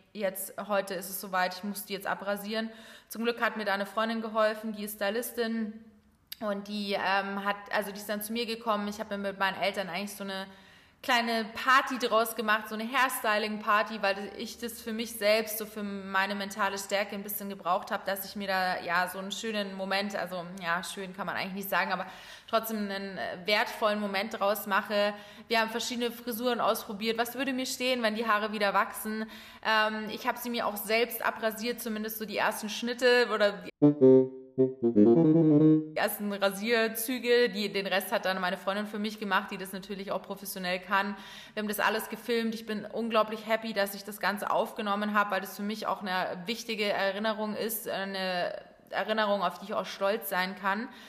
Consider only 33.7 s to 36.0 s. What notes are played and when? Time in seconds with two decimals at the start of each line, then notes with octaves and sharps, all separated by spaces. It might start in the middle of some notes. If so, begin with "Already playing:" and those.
33.82 D3
34.01 C3
34.58 C3
34.83 A#2
34.96 G#2
35.05 A#2
35.15 E3
35.24 D#3
35.34 E3
35.42 D#3
35.50 D3
35.59 D#3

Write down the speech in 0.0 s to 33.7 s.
jetzt, heute ist es soweit, ich muss die jetzt abrasieren. Zum Glück hat mir da eine Freundin geholfen, die ist Stylistin. Und die ähm, hat, also die ist dann zu mir gekommen. Ich habe mir mit meinen Eltern eigentlich so eine kleine Party draus gemacht, so eine Hairstyling-Party, weil ich das für mich selbst, so für meine mentale Stärke ein bisschen gebraucht habe, dass ich mir da ja so einen schönen Moment, also ja, schön kann man eigentlich nicht sagen, aber trotzdem einen äh, wertvollen Moment draus mache. Wir haben verschiedene Frisuren ausprobiert. Was würde mir stehen, wenn die Haare wieder wachsen? Ähm, ich habe sie mir auch selbst abrasiert, zumindest so die ersten Schnitte oder die